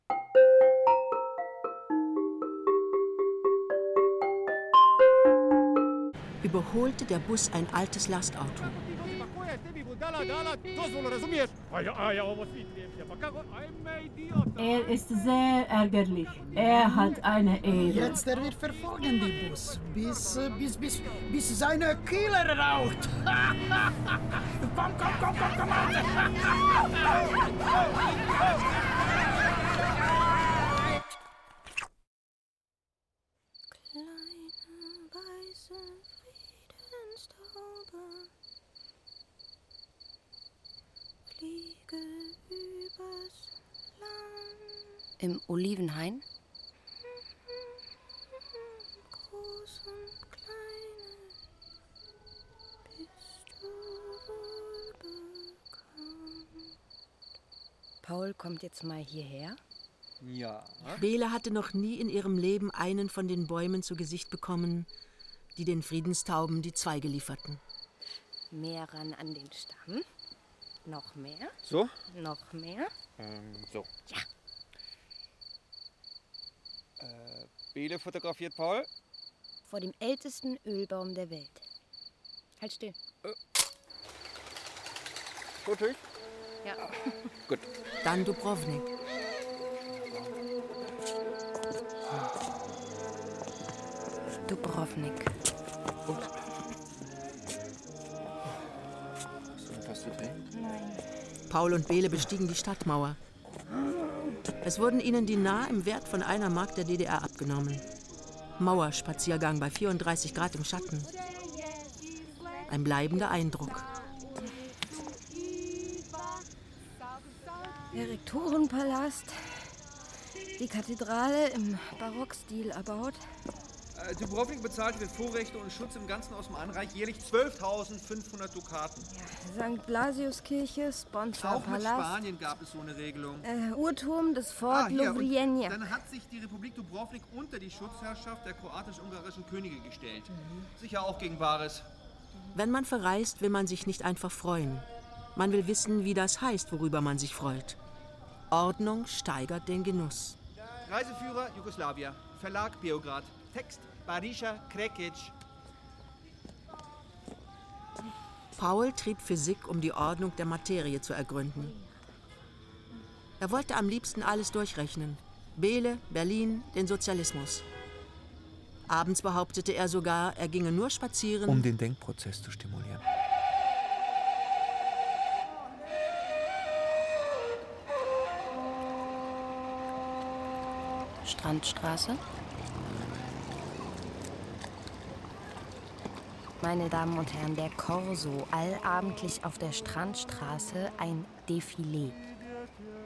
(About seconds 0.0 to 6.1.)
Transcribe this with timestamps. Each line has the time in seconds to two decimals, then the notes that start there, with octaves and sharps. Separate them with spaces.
0.10 G5
0.35 C5
0.61 G5
0.87 A#5
1.12 A#4
1.38 F5
1.64 A#4
1.90 D#4
2.16 G4
2.42 A#4
2.67 G4
2.93 G4
3.19 G4
3.44 G4
3.70 D5
3.96 G4
4.22 G5
4.48 D#5
4.74 C6
4.99 C5
5.25 D4
5.51 D4
5.76 A#4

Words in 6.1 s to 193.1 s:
überholte der Bus ein altes Lastauto. Er ist sehr ärgerlich. Er hat eine Ehre. Jetzt er wird verfolgen, die Bus, bis, äh, bis, bis, bis seine Kieler raucht. komm, komm, komm, komm, komm weiße Friedenstaube, fliege übers Land. Im Olivenhain? Groß und kleine, bist du wohl bekannt. Paul kommt jetzt mal hierher. Ja. Bele hatte noch nie in ihrem Leben einen von den Bäumen zu Gesicht bekommen, die den Friedenstauben die Zweige lieferten. Mehr ran an den Stamm. Noch mehr? So? Noch mehr? Ähm, so. Ja. Äh, Bele fotografiert Paul. Vor dem ältesten Ölbaum der Welt. Halt still. Foto? Ja. Gut. Dann Dubrovnik. Dubrovnik. Hast du etwas zu trinken? Nein. Paul und Bele bestiegen die Stadtmauer. Es wurden ihnen Dinar im Wert von einer Mark der DDR abgenommen. Mauerspaziergang bei 34 Grad im Schatten. Ein bleibender Eindruck. Der Rektorenpalast. Die Kathedrale im Barockstil erbaut. Äh, Dubrovnik bezahlt für Vorrechte und Schutz im ganzen Osmanreich Reich jährlich 12.500 Dukaten. St. Blasiuskirche, Auch mit Sponsorpalast. Spanien gab es so eine Regelung. Äh, Uhrturm des Fort Ah, Lovrienja. Dann hat sich die Republik Dubrovnik unter die Schutzherrschaft der kroatisch-ungarischen Könige gestellt. Sicher auch gegen Wahres. Wenn man verreist, will man sich nicht einfach freuen. Man will wissen, wie das heißt, worüber man sich freut. Ordnung steigert den Genuss. Reiseführer Jugoslawia. Verlag Beograd. Text Barisha Krekic. Paul trieb Physik, um die Ordnung der Materie zu ergründen. Er wollte am liebsten alles durchrechnen. Bele, Berlin, den Sozialismus. Abends behauptete er sogar, er ginge nur spazieren. Um den Denkprozess zu stimulieren. Strandstraße. Meine Damen und Herren, der Corso, allabendlich auf der Strandstraße ein Defilé.